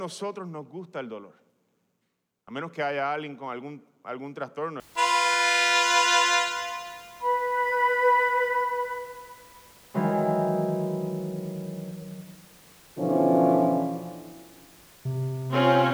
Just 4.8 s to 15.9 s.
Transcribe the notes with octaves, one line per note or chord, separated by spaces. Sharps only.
F4 B4
B4 B5
D#3 E3 F#3 G#3
B2 D3 E3 F3 C#4 F4
C3
C4 C#4 F4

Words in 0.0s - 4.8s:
nosotros nos gusta el dolor. A menos que haya alguien con algún, algún trastorno,